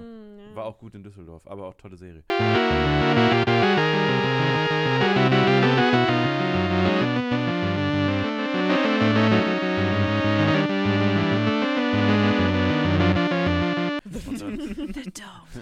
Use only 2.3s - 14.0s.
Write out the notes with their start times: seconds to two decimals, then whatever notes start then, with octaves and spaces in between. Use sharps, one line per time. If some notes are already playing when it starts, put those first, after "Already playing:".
Already playing: F4 G4
2.40 A2
2.54 A#3 E4 F#4
2.70 D2
2.85 D3
3.01 A#3
3.16 A#2 E4 F#4
3.31 A#2 F4 G4
3.47 A#2 F4 G4
3.62 G3 F#4 G#4
3.77 D#3 G#4 A#4
3.93 G3
4.08 C3
4.23 C3
4.39 D#3
4.54 D#3
4.70 D#3
4.86 C3
5.01 G3 F#4 G#4
5.16 C3 E4 F#4
5.31 G3 E4 F#4
5.47 C3 F4 G4
5.62 B3 G4 A4
5.77 B3 F#4 G#4
5.93 B2 E4 F#4
6.08 B2 D#4 F4
6.24 C#3
6.39 F#3
6.54 F#2
6.70 F#3
6.85 G#3 C#4 D#4
7.01 B2 D4
7.16 B3
7.31 B2 D4
7.47 F3
7.62 G2
7.78 D3
7.93 G2
8.08 C4
8.24 A3
8.39 C4
8.54 F#3
8.69 C4 C#4 D#4
8.84 A3 D4
9.00 A2 D4
9.15 A3 C#4 D#4
9.31 F#3 C#4 D#4
9.47 F#3
9.62 F#3
9.77 G2
9.93 G#2
10.08 G#2
10.24 G#2
10.39 D#3
10.48 D#4
10.54 G3 D4
10.69 G3
10.85 G#2
11.00 G3
11.16 E3
11.31 A2
11.47 A3
11.62 C4
11.77 B3
11.93 G#2
12.08 G#3
12.23 B3
12.38 F#2
12.54 B3
12.70 D#3
12.84 F#2
13.00 F3 D4
13.16 F3 D4
13.31 F3 C#4
13.46 F2 D4
13.62 F3
13.77 F3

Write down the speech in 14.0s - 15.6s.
Und dann, The Dome.